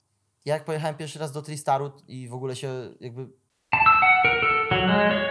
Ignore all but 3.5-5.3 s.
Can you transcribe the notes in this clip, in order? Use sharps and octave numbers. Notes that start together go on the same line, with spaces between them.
A5
E6
F#5
A#4
A4
F#3
G#3
C#5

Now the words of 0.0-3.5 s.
jak pojechałem pierwszy raz do Tristaru i w ogóle się jakby